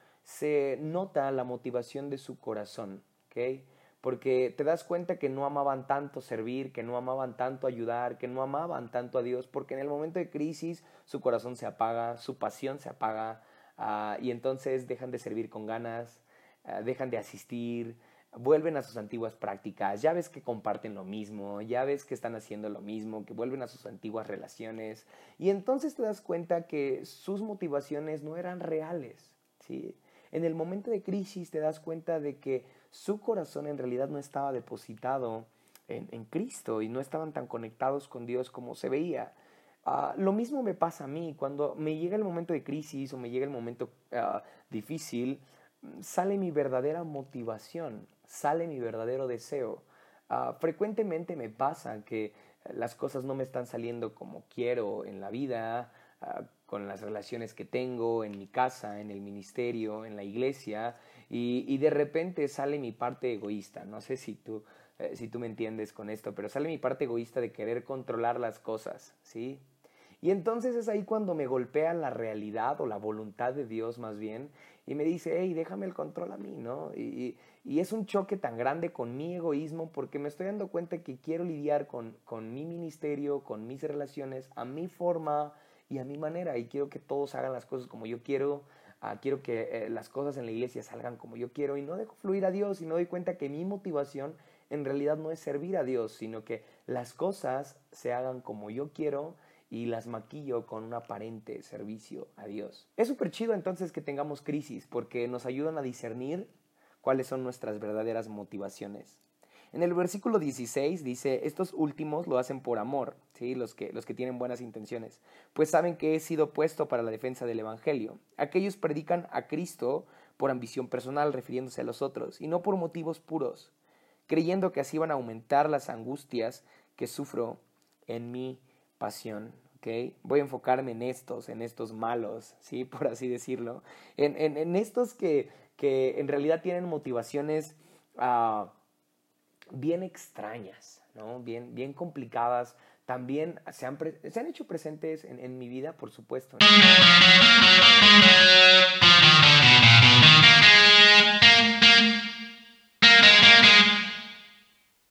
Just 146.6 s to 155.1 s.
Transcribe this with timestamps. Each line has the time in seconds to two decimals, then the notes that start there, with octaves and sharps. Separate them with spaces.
146.62 G#3
146.83 F#3
147.02 F3
147.22 F#3
147.42 A#3
147.63 F#3
147.82 A#3
148.03 G#3
148.22 F#3
149.02 F3
149.23 D#3
149.43 D3
149.63 B2
149.83 A#2
150.03 B2
150.23 D#3
150.43 A#3
150.62 G#3
151.43 A#3
151.83 A#3
153.03 A#3
153.23 G#3
153.43 A#3
153.63 G#3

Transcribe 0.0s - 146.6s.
se nota la motivación de su corazón, ¿ok? Porque te das cuenta que no amaban tanto servir, que no amaban tanto ayudar, que no amaban tanto a Dios, porque en el momento de crisis su corazón se apaga, su pasión se apaga, ah, y entonces dejan de servir con ganas, ah, dejan de asistir, vuelven a sus antiguas prácticas, ya ves que comparten lo mismo, ya ves que están haciendo lo mismo, que vuelven a sus antiguas relaciones, y entonces te das cuenta que sus motivaciones no eran reales, ¿sí? En el momento de crisis te das cuenta de que su corazón en realidad no estaba depositado en, Cristo y no estaban tan conectados con Dios como se veía. Ah, lo mismo me pasa a mí, cuando me llega el momento de crisis o me llega el momento ah, difícil, sale mi verdadera motivación, sale mi verdadero deseo. Ah, frecuentemente me pasa que las cosas no me están saliendo como quiero en la vida, con las relaciones que tengo en mi casa, en el ministerio, en la iglesia, y, de repente sale mi parte egoísta. No sé si tú, eh, si tú me entiendes con esto, pero sale mi parte egoísta de querer controlar las cosas, ¿sí? Y entonces es ahí cuando me golpea la realidad o la voluntad de Dios más bien y me dice, hey, déjame el control a mí, ¿no? Y, es un choque tan grande con mi egoísmo porque me estoy dando cuenta que quiero lidiar con mi ministerio, con mis relaciones, a mi forma, y a mi manera y quiero que todos hagan las cosas como yo quiero, ah, quiero que eh, las cosas en la iglesia salgan como yo quiero y no dejo fluir a Dios y me doy cuenta que mi motivación en realidad no es servir a Dios, sino que las cosas se hagan como yo quiero y las maquillo con un aparente servicio a Dios. Es súper chido entonces que tengamos crisis porque nos ayudan a discernir cuáles son nuestras verdaderas motivaciones. En el versículo 16 dice, estos últimos lo hacen por amor, ¿sí? los, que, los que tienen buenas intenciones, pues saben que he sido puesto para la defensa del Evangelio. Aquellos predican a Cristo por ambición personal, refiriéndose a los otros, y no por motivos puros, creyendo que así van a aumentar las angustias que sufro en mi pasión. ¿Okay? Voy a enfocarme en estos, en estos malos, ¿sí? por así decirlo, en, en, estos que, que, en realidad tienen motivaciones uh, bien extrañas, ¿no? bien, bien complicadas, también se han, se han hecho presentes en, mi vida, por supuesto,